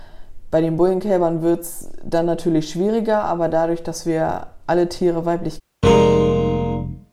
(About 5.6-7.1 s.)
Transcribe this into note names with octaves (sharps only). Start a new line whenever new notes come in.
F1 A#2 G3 G#3 D#4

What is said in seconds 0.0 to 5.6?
Bei den Bullenkälbern wird es dann natürlich schwieriger, aber dadurch, dass wir alle Tiere weiblich